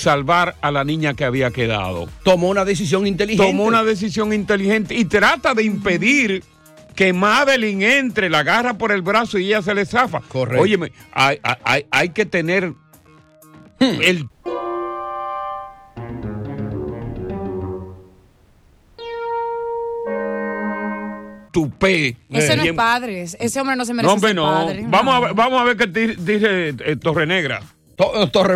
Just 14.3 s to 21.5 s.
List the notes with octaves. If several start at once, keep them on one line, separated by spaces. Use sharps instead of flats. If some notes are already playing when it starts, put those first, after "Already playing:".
F4 B4 C#5 D5 G5 C6
A#2
C2
G#2
C#3
G#2
D2
A#2
D1
F#2
G3
F#2
F#2
A#4
G#3 D#4 C#5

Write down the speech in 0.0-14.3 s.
salvar a la niña que había quedado. Tomó una decisión inteligente. Tomó una decisión inteligente y trata de impedir que Madeline entre, la agarra por el brazo y ella se le zafa. Correcto. Óyeme, hay, hay- hay que tener el